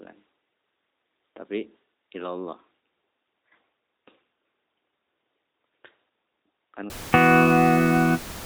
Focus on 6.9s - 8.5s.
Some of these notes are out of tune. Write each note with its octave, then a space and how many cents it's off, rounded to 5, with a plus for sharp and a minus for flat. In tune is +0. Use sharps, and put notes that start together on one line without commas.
E3 +0 B3 +0 F#4 +0